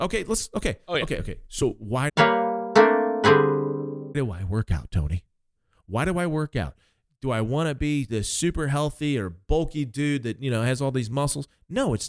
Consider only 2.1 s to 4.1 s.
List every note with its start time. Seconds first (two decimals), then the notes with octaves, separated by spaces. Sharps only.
2.17 G3 A#3 B4 C#5 F5
2.75 A3 A#3 C4 D4
3.24 D3 G3 C4 G#4 B4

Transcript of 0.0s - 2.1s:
Okay, let's. Okay. Oh, yeah. Okay. Okay. So, why